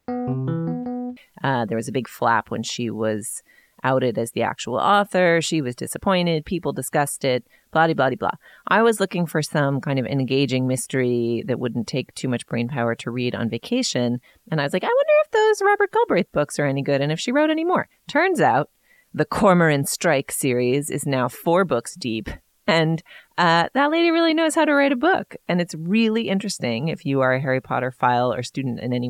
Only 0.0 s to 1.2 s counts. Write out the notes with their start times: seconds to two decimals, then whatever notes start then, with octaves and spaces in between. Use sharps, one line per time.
0.08 B3
0.27 C3
0.48 E3
0.67 B3
0.86 B3